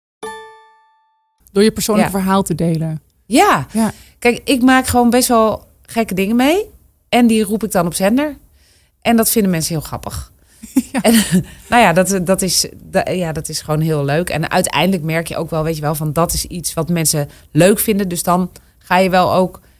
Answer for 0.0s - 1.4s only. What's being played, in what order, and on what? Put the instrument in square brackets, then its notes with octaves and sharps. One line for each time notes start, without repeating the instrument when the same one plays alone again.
[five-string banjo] A4 [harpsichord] A5 D6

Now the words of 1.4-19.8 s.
Door je persoonlijke Ja. verhaal te delen. ja. Ja. Kijk, ik maak gewoon best wel gekke dingen mee. En die roep ik dan op zender. En dat vinden mensen heel grappig. Ja. En, nou ja dat, dat is, dat, ja, dat is gewoon heel leuk. En uiteindelijk merk je ook wel, weet je wel, van dat is iets wat mensen leuk vinden. Dus dan ga je wel ook